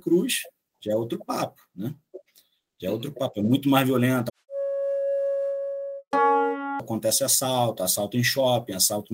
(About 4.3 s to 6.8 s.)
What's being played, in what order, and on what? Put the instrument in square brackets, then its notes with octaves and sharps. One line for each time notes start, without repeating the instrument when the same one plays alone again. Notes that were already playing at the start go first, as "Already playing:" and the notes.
[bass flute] C#5
[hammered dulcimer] C#4 [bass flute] A#4